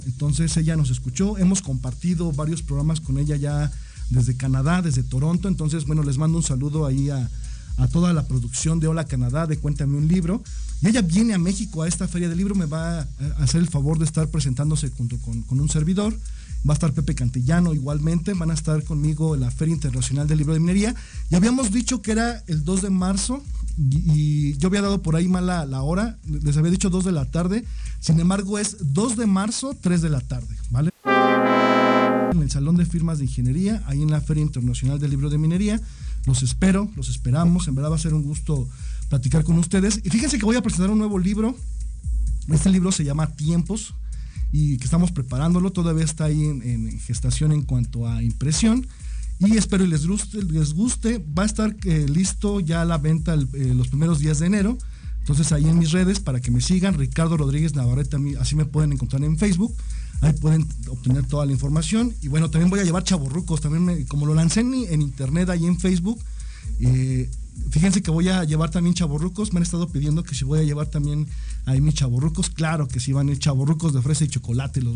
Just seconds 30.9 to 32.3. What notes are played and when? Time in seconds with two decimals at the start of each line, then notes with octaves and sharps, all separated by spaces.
31.06 B2 G#3 C4 G4
31.42 E4